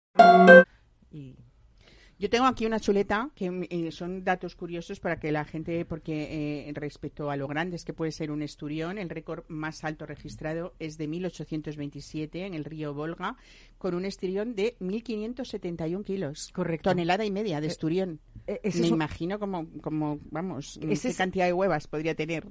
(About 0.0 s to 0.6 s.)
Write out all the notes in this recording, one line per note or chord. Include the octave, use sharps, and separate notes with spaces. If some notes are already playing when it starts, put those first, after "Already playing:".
F#3 F5
C5